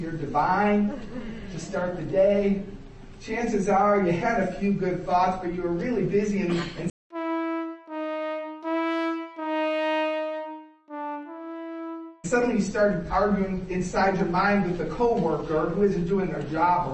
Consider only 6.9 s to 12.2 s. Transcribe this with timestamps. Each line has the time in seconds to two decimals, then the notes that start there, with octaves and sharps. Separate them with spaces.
7.13 E4
7.89 D#4
8.64 E4
9.39 D#4
10.90 D4
11.27 E4